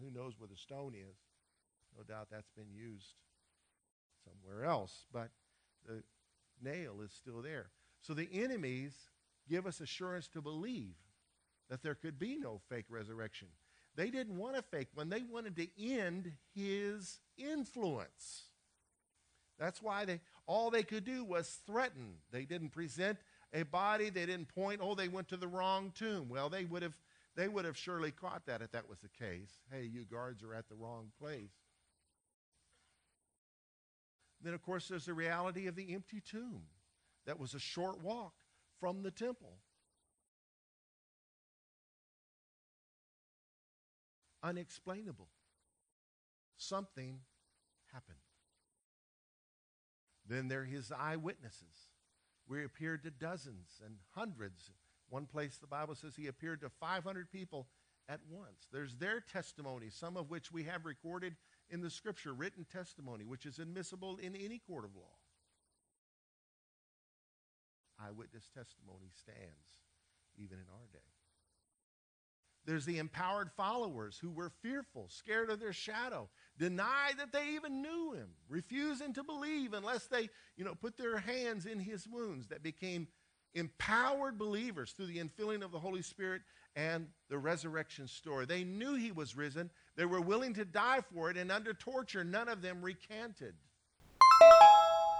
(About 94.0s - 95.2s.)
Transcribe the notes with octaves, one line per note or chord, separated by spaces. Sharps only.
C6
E6
E5
E6
G#5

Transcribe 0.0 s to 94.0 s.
Who knows where the stone is? No doubt that's been used somewhere else, but the nail is still there. So the enemies give us assurance to believe that there could be no fake resurrection. They didn't want a fake one, they wanted to end his influence. That's why they all they could do was threaten. They didn't present a body, they didn't point, oh, they went to the wrong tomb. Well, they would have they would have surely caught that if that was the case. Hey, you guards are at the wrong place. Then, of course, there's the reality of the empty tomb. That was a short walk from the temple. Unexplainable. Something happened. Then there his eyewitnesses. We appeared to dozens and hundreds one place the Bible says he appeared to 500 people at once. There's their testimony, some of which we have recorded in the scripture, written testimony, which is admissible in any court of law. Eyewitness testimony stands even in our day. There's the empowered followers who were fearful, scared of their shadow, denied that they even knew him, refusing to believe unless they, you know, put their hands in his wounds that became empowered believers through the infilling of the Holy Spirit and the resurrection story. They knew he was risen. They were willing to die for it, and under torture, none of them recanted